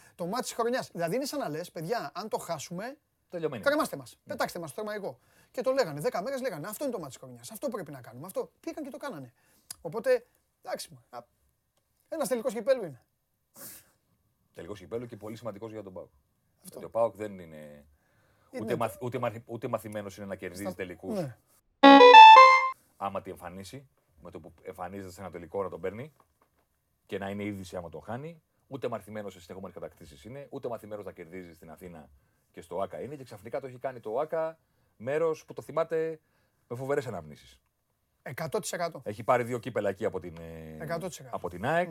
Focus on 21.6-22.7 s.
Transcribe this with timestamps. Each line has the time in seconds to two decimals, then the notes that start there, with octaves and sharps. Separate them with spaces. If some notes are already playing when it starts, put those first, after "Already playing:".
21.83 C#4
22.00 B4
22.14 A5
22.36 C6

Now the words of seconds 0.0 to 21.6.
το μάτι της χρονιάς. Δηλαδή είναι σαν να λες, παιδιά, αν το χάσουμε, Τελειωμένη. Κρεμάστε μας. Πετάξτε μας το θερμαϊκό. Και το λέγανε. Δέκα μέρες λέγανε Αυτό είναι το μάτι της χρονιάς. Αυτό πρέπει να κάνουμε. Αυτό. Πήγαν και το κάνανε. Οπότε, εντάξει μου. Ένας τελικός κυπέλου είναι. Τελικός κυπέλο και πολύ σημαντικός για τον ΠΑΟΚ. Γιατί ο ΠΑΟΚ δεν είναι. Είναι Ούτε, το- μαθ, ούτε, μαθ, ούτε μαθημένος είναι να κερδίζει Στα- τελικούς ναι.